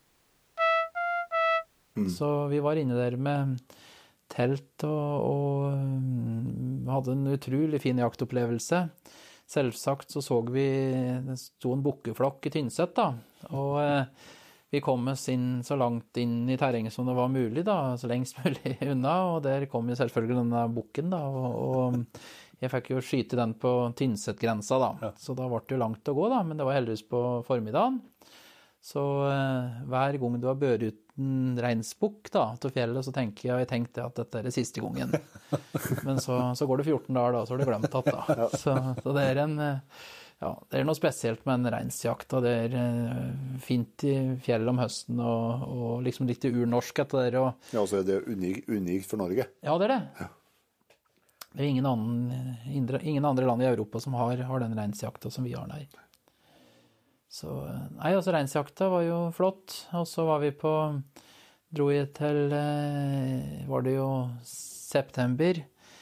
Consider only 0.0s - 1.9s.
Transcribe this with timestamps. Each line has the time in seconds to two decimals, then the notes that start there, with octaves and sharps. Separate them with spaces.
0.59 E5
0.96 F5
1.32 E5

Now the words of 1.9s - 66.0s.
Så vi var inne der med telt og, og um, hadde en utrolig fin jaktopplevelse. Selvsagt så så vi det sto en bukkeflokk i Tynset, da. Og eh, vi kom oss inn så langt inn i terrenget som det var mulig, da, så lengst mulig unna. Og der kom jo selvfølgelig denne bukken, da. Og, og jeg fikk jo skyte den på Tynset-grensa, da. Så da ble det jo langt å gå, da. Men det var heldigvis på formiddagen. Så eh, hver gang du har båret ut en reinsbukk da, til fjellet, så tenker jeg, jeg tenkte at dette er det siste gangen. Men så, så går det 14 dager, da, så har du glemt det. da. Så, så det er en ja, det er noe spesielt med en reinsjakt. Det er eh, fint i fjellet om høsten og, og liksom litt urnorsk etter det. Og, Ja, så er det unikt, unikt for Norge. ja, det er det. Det er ingen, annen, ingen andre land i Europa som har, har den reinsjakta som vi har, nei. Så Nei, altså reinsjakta var jo flott. Og så var vi på Dro jeg til eh, Var det jo september.